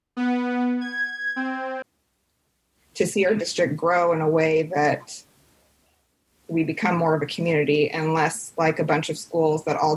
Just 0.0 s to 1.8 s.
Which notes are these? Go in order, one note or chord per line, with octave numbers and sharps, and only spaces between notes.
B3
G#6
C4